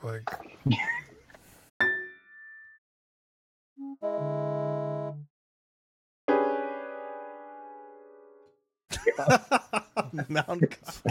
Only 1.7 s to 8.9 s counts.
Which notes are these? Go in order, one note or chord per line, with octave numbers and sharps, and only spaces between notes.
A6
C#4
G#3 E4 D#5
D3
C#4 D4 G4 G#4 B4